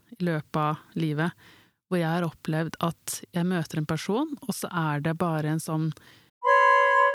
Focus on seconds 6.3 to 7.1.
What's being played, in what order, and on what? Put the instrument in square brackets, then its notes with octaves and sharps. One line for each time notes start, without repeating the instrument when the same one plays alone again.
[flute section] B4 C#5 B5 C6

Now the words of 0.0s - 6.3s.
i løpet av livet hvor jeg har opplevd at jeg møter en person, og så er det bare en sånn